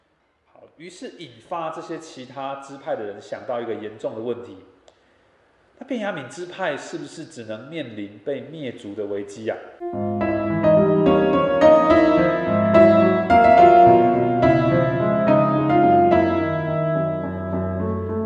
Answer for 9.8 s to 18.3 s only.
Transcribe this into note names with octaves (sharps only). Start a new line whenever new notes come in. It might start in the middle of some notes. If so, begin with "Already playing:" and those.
Already playing: F4
G#2
G#2 E4 E5
E3
D#4 D#5
G3
A#3 C#4 C#5
F3 C#4 C#5
A#3 D#4 D#5
A#3 E4 E5
F3
G#2
F#3 E4 E5
F#3
A#3 F5
E5
F#3 F4 F5
B2
B2
C#3 E4 E5
F3
G#3
C#3 D#4 D#5
G#3
F4 F5
F#2
A#3 E4 E5
D#3
D#3
F#2
F#2
F#2
A3
A3